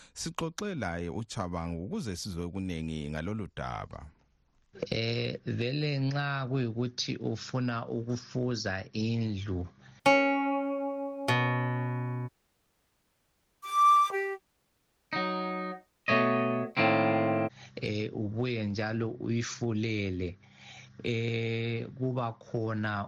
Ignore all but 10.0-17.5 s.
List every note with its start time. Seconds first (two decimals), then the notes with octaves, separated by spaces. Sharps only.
10.06 C#4
11.28 B2
13.63 D6
14.12 G4
15.13 F#3 D#4
16.08 B2 F3 A3 C#5 D#5
16.77 A2 D#3 A#3 C4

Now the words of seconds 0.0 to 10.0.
Sixoxe laye uchabangu ukuze sizwe kuningi ngalolu daba eh vele nxa kuyikuthi ufuna ukufuza indlu